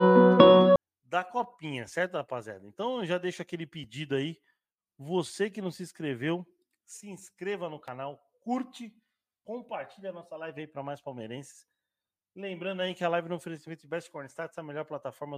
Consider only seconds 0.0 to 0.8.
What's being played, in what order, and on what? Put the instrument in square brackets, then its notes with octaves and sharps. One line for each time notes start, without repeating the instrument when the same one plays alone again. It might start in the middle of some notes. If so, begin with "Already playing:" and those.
Already playing: [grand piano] F#3 [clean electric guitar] B4
[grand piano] B3
[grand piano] F#3 [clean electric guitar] C#5